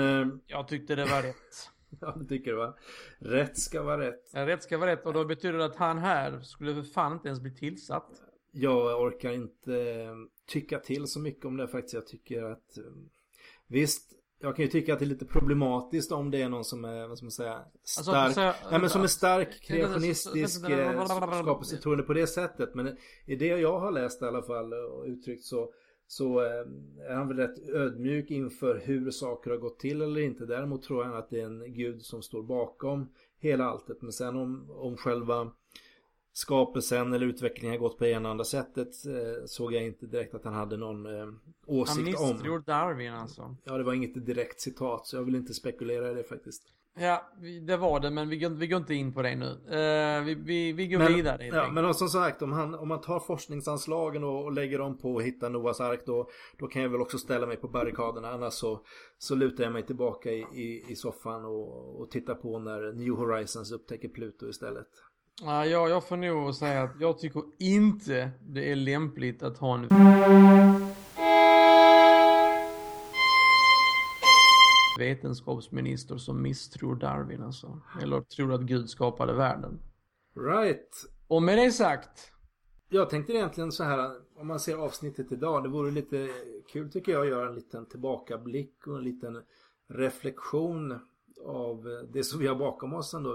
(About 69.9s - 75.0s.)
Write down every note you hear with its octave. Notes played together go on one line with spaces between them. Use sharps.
G3
E4 G#4
C6
C6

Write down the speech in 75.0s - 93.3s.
vetenskapsminister som misstror Darwin alltså. Eller tror att Gud skapade världen. Right. Och med det sagt. Jag tänkte egentligen så här, om man ser avsnittet idag, det vore lite kul tycker jag att göra en liten tillbakablick och en liten reflektion av det som vi har bakom oss ändå.